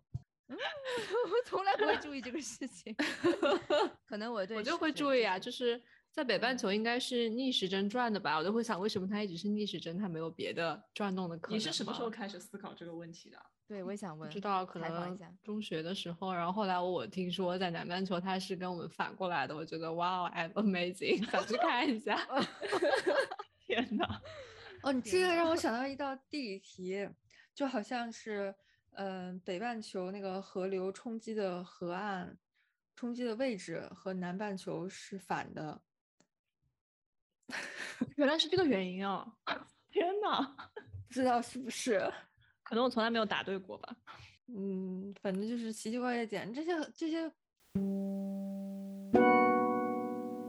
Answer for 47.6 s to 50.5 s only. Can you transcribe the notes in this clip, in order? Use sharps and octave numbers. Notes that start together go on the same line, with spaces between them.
G3
A#3 B3 D4 F#4 B4 F#5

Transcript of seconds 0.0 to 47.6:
我从来不会注意这个事情，可能我对我就会注意啊，就是在北半球应该是逆时针转的吧，我就会想为什么它一直是逆时针，它没有别的转动的可能？你是什么时候？开始思考这个问题的？对我也想问，不知道，可能。中学的时候，然后后来我听说在南半球它是跟我们反过来的，我觉得哇，I'm amazing， 想去看一下。天呐，哦，你这个让我想到一道地理题，就好像是，嗯、北半球那个河流冲击的河岸冲击的位置和南半球是反的。原来是这个原因啊！天哪，不知道是不是？可能我从来没有答对过吧。嗯，反正就是奇奇怪怪的点，这些这些，